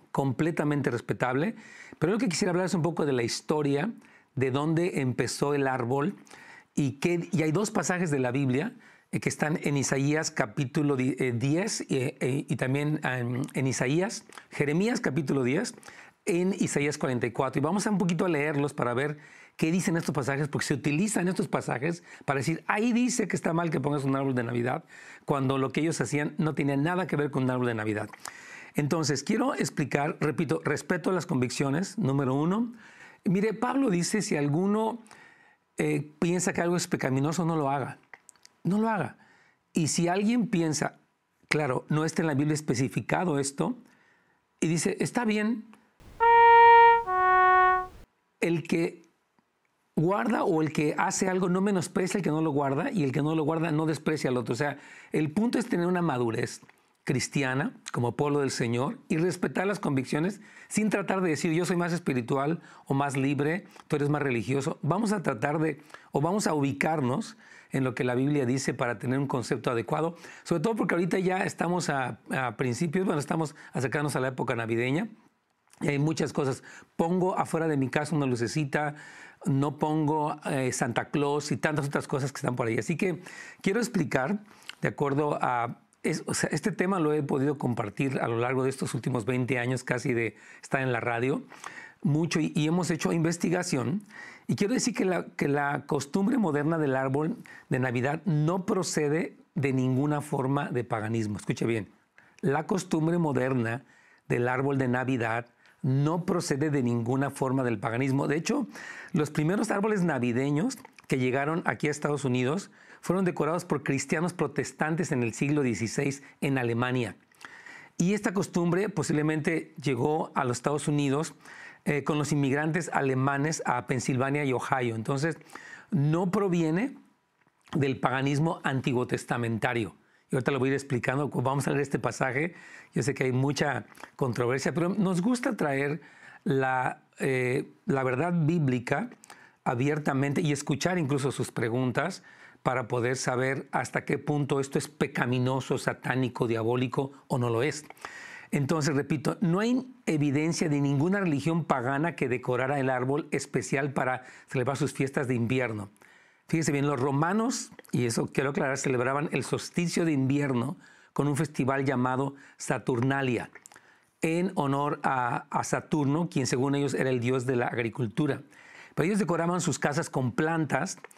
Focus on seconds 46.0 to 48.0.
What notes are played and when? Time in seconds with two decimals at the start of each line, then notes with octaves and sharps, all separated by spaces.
46.23 A#4
47.07 F#4